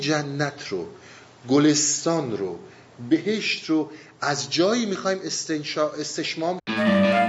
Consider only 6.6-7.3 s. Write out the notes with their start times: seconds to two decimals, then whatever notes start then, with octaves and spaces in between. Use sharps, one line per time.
6.69 A2
6.77 D#5
6.87 G2 D5
7.05 A2
7.12 F5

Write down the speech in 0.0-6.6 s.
جنت رو گلستان رو بهشت رو از جایی می‌خوایم استشمام